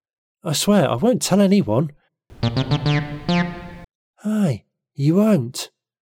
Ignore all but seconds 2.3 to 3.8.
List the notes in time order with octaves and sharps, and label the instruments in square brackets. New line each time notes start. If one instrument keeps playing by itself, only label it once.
[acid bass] A#2
C3
D3
D3
F3